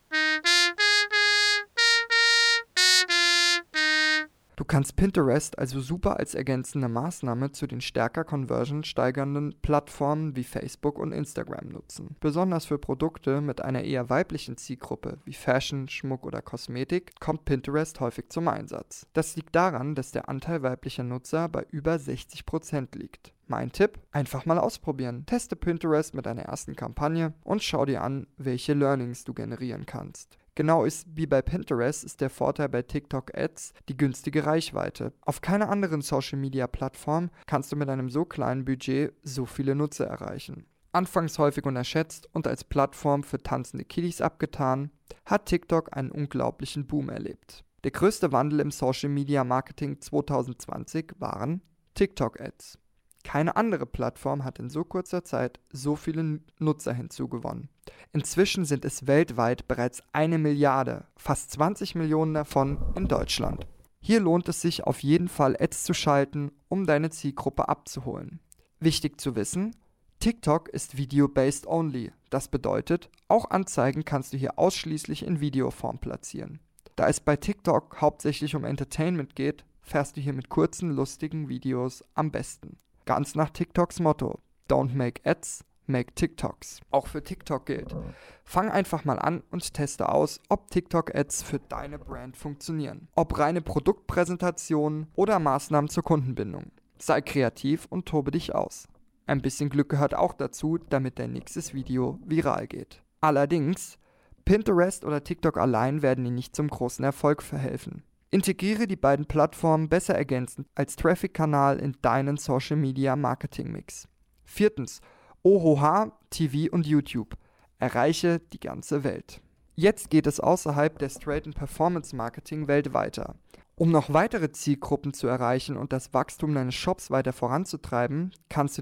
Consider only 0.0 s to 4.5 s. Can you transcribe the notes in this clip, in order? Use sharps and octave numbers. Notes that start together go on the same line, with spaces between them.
D#4
F4
G#4
G#4
A#4
A#4
F#4
F4
D#4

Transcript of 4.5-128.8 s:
Du kannst Pinterest also super als ergänzende Maßnahme zu den stärker Conversion steigernden Plattformen wie Facebook und Instagram nutzen. Besonders für Produkte mit einer eher weiblichen Zielgruppe wie Fashion, Schmuck oder Kosmetik kommt Pinterest häufig zum Einsatz. Das liegt daran, dass der Anteil weiblicher Nutzer bei über 60% liegt. Mein Tipp, einfach mal ausprobieren. Teste Pinterest mit einer ersten Kampagne und schau dir an, welche Learnings du generieren kannst. Genau ist wie bei Pinterest ist der Vorteil bei TikTok Ads die günstige Reichweite. Auf keiner anderen Social Media Plattform kannst du mit einem so kleinen Budget so viele Nutzer erreichen. Anfangs häufig unterschätzt und als Plattform für tanzende Kiddies abgetan, hat TikTok einen unglaublichen Boom erlebt. Der größte Wandel im Social Media Marketing 2020 waren TikTok Ads. Keine andere Plattform hat in so kurzer Zeit so viele Nutzer hinzugewonnen. Inzwischen sind es weltweit bereits eine Milliarde, fast 20 Millionen davon in Deutschland. Hier lohnt es sich auf jeden Fall Ads zu schalten, um deine Zielgruppe abzuholen. Wichtig zu wissen, TikTok ist Video-based only. Das bedeutet, auch Anzeigen kannst du hier ausschließlich in Videoform platzieren. Da es bei TikTok hauptsächlich um Entertainment geht, fährst du hier mit kurzen, lustigen Videos am besten. Ganz nach TikToks Motto: Don't make ads, make TikToks. Auch für TikTok gilt. Fang einfach mal an und teste aus, ob TikTok-Ads für deine Brand funktionieren. Ob reine Produktpräsentationen oder Maßnahmen zur Kundenbindung. Sei kreativ und tobe dich aus. Ein bisschen Glück gehört auch dazu, damit dein nächstes Video viral geht. Allerdings, Pinterest oder TikTok allein werden dir nicht zum großen Erfolg verhelfen. Integriere die beiden Plattformen besser ergänzend als Traffic-Kanal in deinen Social Media Marketing Mix. Viertens, OHH, TV und YouTube. Erreiche die ganze Welt. Jetzt geht es außerhalb der straighten Performance Marketing Welt weiter. Um noch weitere Zielgruppen zu erreichen und das Wachstum deines Shops weiter voranzutreiben, kannst du